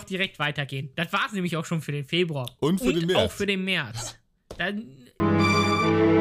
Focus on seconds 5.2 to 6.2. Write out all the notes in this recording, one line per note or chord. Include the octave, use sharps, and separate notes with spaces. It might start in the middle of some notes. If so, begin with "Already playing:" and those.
Already playing: G2 E3 G#3
D6
G2 E3 A3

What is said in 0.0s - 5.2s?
direkt weitergehen. Das war es nämlich auch schon für den Februar. Und für Und den März. auch für den März. Dann,